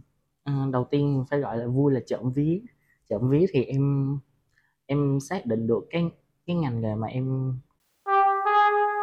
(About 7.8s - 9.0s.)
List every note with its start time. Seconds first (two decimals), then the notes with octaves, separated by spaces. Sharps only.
8.07 G4
8.46 G#4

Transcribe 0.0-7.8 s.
à, đầu tiên phải gọi là vui là trộm vía trộm vía thì em em xác định được cái cái ngành nghề mà em